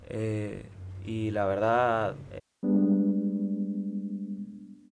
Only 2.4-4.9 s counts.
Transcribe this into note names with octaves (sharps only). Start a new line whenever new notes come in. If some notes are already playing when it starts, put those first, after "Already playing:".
G3 G#3 B3 D4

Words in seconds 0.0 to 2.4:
y la verdad